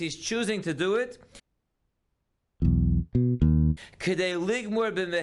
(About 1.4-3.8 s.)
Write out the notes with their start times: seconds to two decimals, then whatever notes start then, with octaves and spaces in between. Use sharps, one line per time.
2.62 B1 E2
3.15 B2
3.42 D#2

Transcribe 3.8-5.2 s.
He